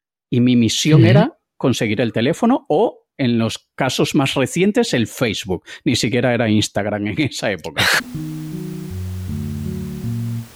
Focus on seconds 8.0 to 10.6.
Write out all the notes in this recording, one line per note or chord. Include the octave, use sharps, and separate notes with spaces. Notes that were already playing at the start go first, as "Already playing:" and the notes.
Already playing: B3
D#3
F#3
F#2
D2
F#3
A#2